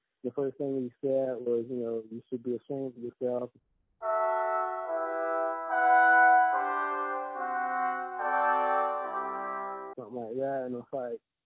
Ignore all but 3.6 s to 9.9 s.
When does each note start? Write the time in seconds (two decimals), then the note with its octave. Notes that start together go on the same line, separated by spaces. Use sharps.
4.01 F#4 A4 E5
4.85 E4 G4 B4 E5
5.69 E4 B4 F#5
6.52 D4 G4 C5
7.35 C4 F#4 C5 F#5
8.19 C4 F#4 A4 D5 G5
9.02 G3 C4 E4 G4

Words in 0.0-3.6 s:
The first thing he said was, you know, you should be ashamed of yourself or